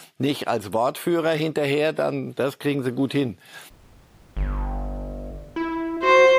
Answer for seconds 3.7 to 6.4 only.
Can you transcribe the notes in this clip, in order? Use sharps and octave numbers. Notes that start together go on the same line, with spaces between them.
G1
E4
F#4 C5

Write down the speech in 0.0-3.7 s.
nicht als Wortführer hinterher, dann, das kriegen sie gut hin.